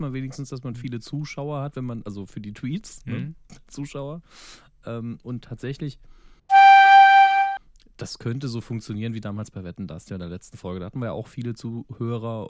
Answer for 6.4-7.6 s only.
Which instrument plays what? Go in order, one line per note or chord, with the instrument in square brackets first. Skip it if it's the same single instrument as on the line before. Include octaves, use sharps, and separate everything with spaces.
[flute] G5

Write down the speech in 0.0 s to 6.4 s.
man wenigstens, dass man viele Zuschauer hat, wenn man, also für die Tweets, ne? Mhm. Zuschauer. Ähm, und tatsächlich,